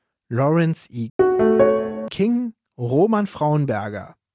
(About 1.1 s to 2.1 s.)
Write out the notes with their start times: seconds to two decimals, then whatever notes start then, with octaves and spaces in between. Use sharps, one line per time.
1.19 F#4
1.39 A3
1.59 C#5